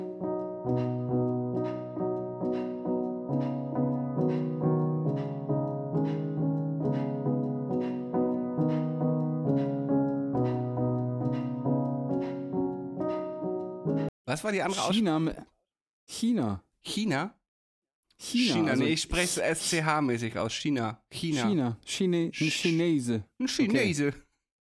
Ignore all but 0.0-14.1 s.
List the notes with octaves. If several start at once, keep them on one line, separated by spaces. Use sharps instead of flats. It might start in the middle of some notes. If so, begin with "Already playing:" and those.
Already playing: F#3 D#4
F#3 D#4
B2 B3 D#4
B2 B3 D#4
F#3 D#4
F#3 D#4
F#3 B3 D#4
F#3 B3 D#4
C#3 B3 D#4
C#3 B3 D#4
D#3 F#3 B3
D#3 F#3 B3
C#3 G#3 D#4
C#3 G#3 D#4
D#3 G#3 C#4
D#3 G#3 C#4
C#3 G#3 B3 D#4
C#3 G#3 B3 D#4
F#3 B3 D#4
F#3 B3 D#4
D#3 B3 D#4
D#3 B3 D#4
C#3 G#3 C#4
C#3 G#3 C#4
B2 B3 D#4
B2 B3 D#4
C#3 B3 D#4
C#3 B3 D#4
F#3 C#4
F#3 C#4
F#3 D#4
F#3 D#4
D#3 G#3 C#4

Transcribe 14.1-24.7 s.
Was war die andere Aussprache? China. China. China? China. China. also nee, ich spreche es SCH-mäßig aus. China. China. China. Chine, ein Chinese. Ein Chinese.